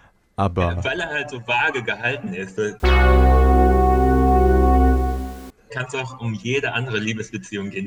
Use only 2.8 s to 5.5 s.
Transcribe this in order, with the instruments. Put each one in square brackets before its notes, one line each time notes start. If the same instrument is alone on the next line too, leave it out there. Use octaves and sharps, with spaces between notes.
[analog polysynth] C2 F#4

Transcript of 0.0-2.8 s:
Aber. Ja, weil er halt so vage gehalten ist